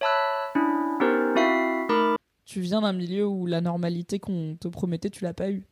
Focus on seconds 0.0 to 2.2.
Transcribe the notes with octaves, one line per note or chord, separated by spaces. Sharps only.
C#5 E5 A5 B5 E6 F#6
C#4 D4 E4
B3 C#4 D#4 G4 A#4 C5
C4 E4 F#4 E5 F5 C7
A3 D#4 A#4 B5 D6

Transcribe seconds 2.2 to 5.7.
tu viens d'un milieu où la normalité qu'on te promettait, tu l'as pas eu.